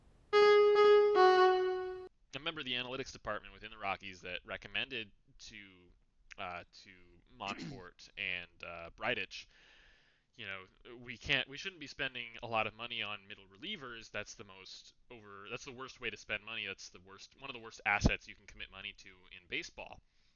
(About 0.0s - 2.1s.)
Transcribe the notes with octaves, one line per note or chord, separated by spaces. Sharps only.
G#4
G#4
F#4